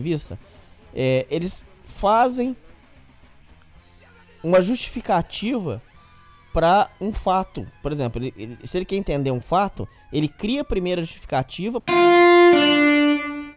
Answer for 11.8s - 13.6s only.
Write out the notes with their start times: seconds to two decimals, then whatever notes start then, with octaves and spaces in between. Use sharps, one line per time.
11.89 F4
12.53 D4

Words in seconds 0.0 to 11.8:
vista, é, eles fazem uma justificativa para um fato. Por exemplo, ele, ele, se ele quer entender um fato, ele cria a primeira justificativa